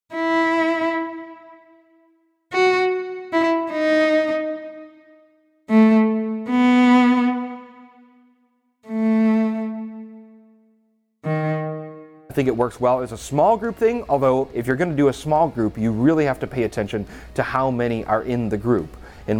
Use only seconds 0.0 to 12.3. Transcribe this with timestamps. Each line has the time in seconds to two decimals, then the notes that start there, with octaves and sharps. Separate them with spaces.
0.15 E4
2.53 F#4
3.33 E4
3.72 D#4
5.70 A3
6.50 B3
8.88 A3
11.25 D#3